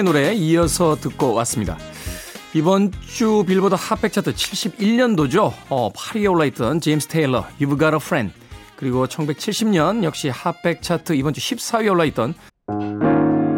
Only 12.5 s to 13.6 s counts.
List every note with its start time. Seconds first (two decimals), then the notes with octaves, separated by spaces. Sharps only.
12.68 G#2
13.01 D#3 A#3 C#4 F4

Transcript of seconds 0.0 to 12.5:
노래 이어서 듣고 왔습니다. 이번 주 빌보드 Hot백 차트 71년도죠. 어, 8위에 올라있던 제임스 테일러, You've Got a Friend. 그리고 1970년 역시 Hot백 차트 이번 주 14위에 올라있던